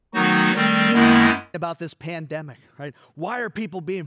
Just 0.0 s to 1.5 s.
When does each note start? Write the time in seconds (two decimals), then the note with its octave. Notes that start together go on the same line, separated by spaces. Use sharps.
0.13 D#3 F#3 A3 B3 D#4 F#4
0.52 D#3 G3 A3 C4
0.91 F#2 D#3 G#3 A#3 B3 E4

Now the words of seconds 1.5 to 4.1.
about this pandemic, right? Why are people being